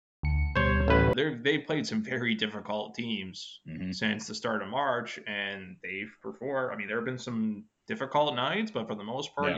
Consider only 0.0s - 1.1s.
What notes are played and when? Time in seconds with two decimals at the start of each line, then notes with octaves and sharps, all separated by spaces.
0.23 D2 C#7
0.56 D2 B2 G3 C5 C#5
0.88 A1 B4